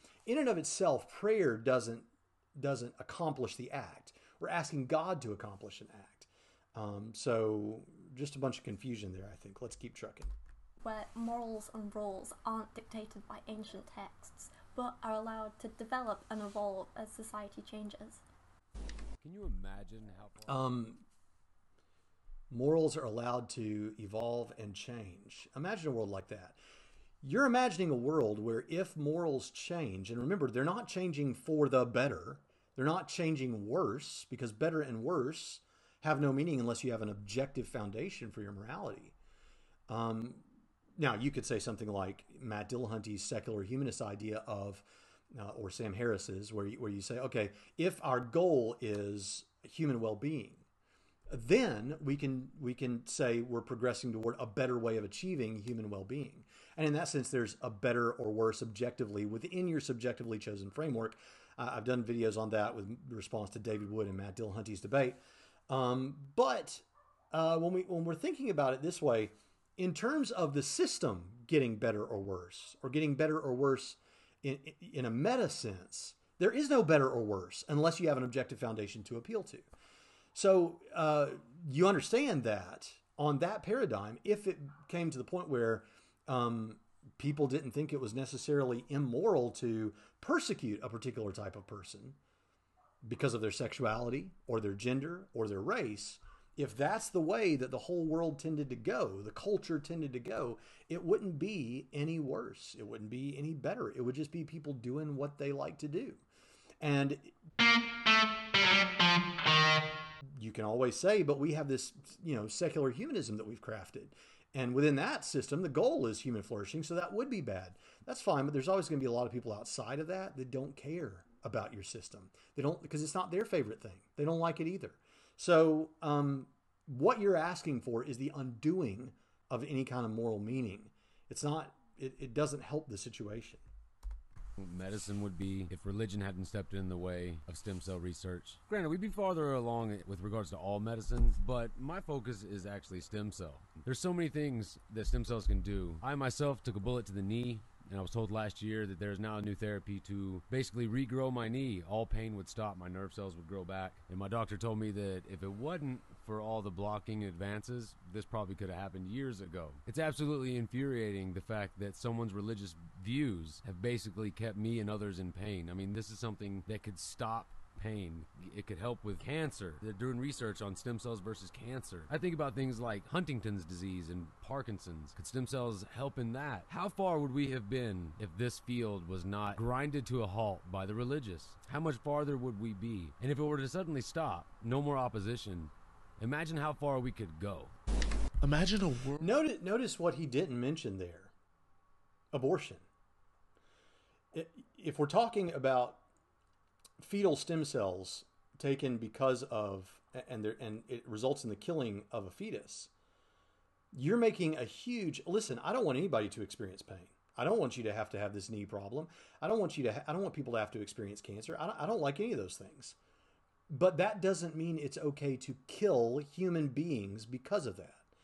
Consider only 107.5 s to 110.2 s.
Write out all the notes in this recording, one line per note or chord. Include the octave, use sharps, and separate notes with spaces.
A#3
A3
G3
F#3
G3
F3
D#3